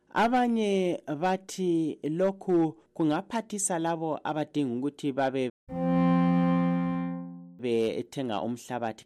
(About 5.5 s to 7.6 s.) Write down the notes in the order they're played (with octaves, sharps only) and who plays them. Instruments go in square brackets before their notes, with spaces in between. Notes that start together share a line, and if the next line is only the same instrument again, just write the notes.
[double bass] F3 C4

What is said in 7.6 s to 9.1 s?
bethenga umhlabathi